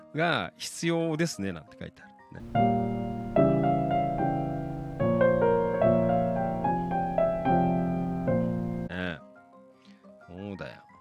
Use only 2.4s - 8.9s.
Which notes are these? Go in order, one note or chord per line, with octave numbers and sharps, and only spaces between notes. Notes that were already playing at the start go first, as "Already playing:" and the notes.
Already playing: A#2
A#2 G3 F5
C#3 E3 G3 E5
F5
F5
C#3 E3 G3 G5
A#2 F3 C#5
C5
A#4
C#5
A#2 F3 E5
F5
G5
C3 F3 G#5
G5
E5
C3 F3 G5
A#2 F3 C5